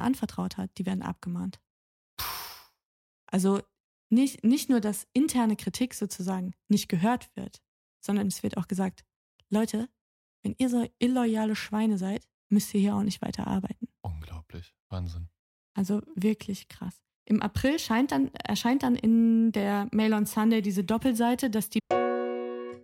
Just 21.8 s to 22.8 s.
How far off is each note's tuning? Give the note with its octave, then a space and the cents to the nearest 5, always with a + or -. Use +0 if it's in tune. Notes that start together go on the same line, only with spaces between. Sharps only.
B3 -25 F#4 -20 C#5 +0